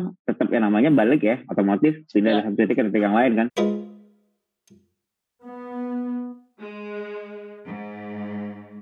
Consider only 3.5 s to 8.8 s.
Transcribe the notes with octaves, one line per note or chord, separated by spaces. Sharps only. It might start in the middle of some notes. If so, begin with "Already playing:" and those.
G#3 F4 G#4 B4 C5
B3
G#3
G#2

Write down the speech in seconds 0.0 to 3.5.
tetap yang namanya balik ya otomotif pindah dari satu titik ke titik yang lain kan